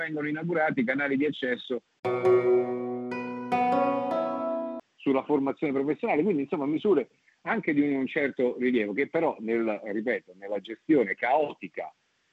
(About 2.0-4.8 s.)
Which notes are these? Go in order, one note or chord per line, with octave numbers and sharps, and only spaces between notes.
B2
B2
B4
B3
C#4
E4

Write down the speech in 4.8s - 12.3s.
sulla formazione professionale, quindi insomma misure anche di un certo rilievo che però nel, ripeto, nella gestione caotica